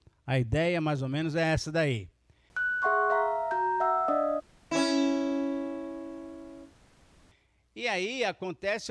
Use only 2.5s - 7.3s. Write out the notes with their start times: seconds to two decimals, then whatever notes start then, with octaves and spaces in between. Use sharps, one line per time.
2.56 F#6
2.82 G#4 E5 F#5 C6 C#6 F#6
3.10 E5 F5 A#5
3.51 F#4 A#5 G6
3.80 E5 F#5 E6
4.08 D4 D5 D#5 F5 D#6
4.71 C#4 E4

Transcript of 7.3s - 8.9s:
E aí acontece